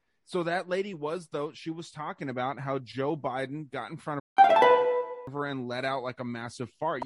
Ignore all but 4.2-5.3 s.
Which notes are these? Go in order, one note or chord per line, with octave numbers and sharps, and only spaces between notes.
G5
F5
E5
A5
B4